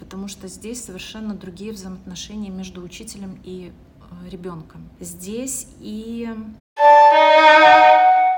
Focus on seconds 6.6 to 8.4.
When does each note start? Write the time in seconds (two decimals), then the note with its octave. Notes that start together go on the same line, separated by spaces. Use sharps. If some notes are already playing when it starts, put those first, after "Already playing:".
6.79 D5 A5
7.13 D#4
7.62 F#5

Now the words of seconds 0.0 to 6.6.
потому что здесь совершенно другие взаимоотношения между учителем и э, ребенком. Здесь и